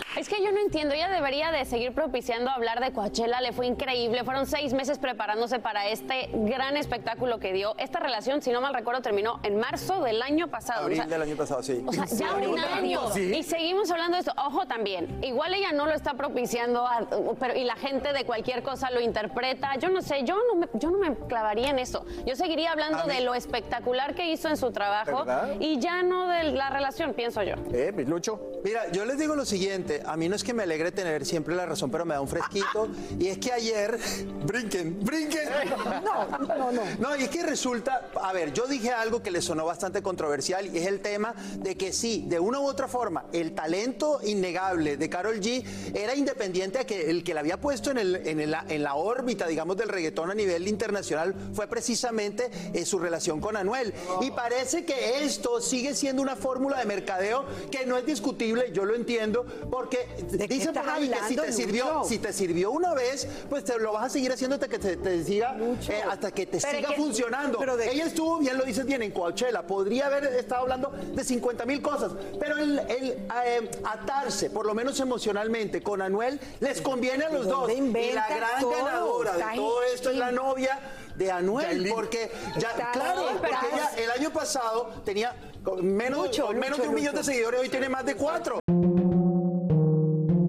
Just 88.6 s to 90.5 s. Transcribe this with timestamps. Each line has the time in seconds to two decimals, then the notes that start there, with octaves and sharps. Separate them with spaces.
88.68 F3
88.83 F#3
88.97 F#3
89.12 F3
89.70 D#3
90.29 F3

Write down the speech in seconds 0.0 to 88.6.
Es que yo no entiendo, ella debería de seguir propiciando hablar de Coachella, le fue increíble, fueron seis meses preparándose para este gran espectáculo que dio. Esta relación, si no mal recuerdo, terminó en marzo del año pasado. Abril O sea, del año pasado, sí. o sea, ya un año. Sí. Y seguimos hablando de esto. Ojo también, igual ella no lo está propiciando, a- pero y la gente de cualquier cosa lo interpreta. Yo no sé, yo no me, yo no me clavaría en eso. Yo seguiría hablando de lo espectacular que hizo en su trabajo ¿Verdad? y ya no de la relación, pienso yo. ¿Eh, mi Lucho? Mira, yo les digo lo siguiente, a mí no es que me alegre tener siempre la razón, pero me da un fresquito. y es que ayer, brinquen, brinquen. No, no, no. No, y es que resulta, a ver, yo dije algo que le sonó bastante controversial y es el tema de que sí, de una u otra forma, el talento innegable de Carol G era independiente a que el que la había puesto en, el, en, el- en la órbita, digamos, del reggaetón a nivel internacional fue precisamente eh, su relación con Anuel. Y parece que esto sigue siendo una fórmula de mercadeo que no es discutible, yo lo entiendo, porque qué dicen por ahí que si te sirvió, Lucho? si te sirvió una vez, pues te lo vas a seguir haciendo hasta que te, siga, eh, hasta que te Pero siga que- funcionando. Ejemplo, pero de- ella estuvo, bien lo dices bien, en Coachella. Podría haber estado hablando de 50 mil cosas. Pero el, el, eh, atarse, por lo menos emocionalmente, con Anuel, les conviene a los ¿De dos. Y la gran todo? ganadora de todo esto es la novia de Anuel. Yailin. Porque, ya, claro, porque ella el año pasado tenía menos, Lucho, con menos Lucho, de un millón de seguidores, hoy tiene más de cuatro.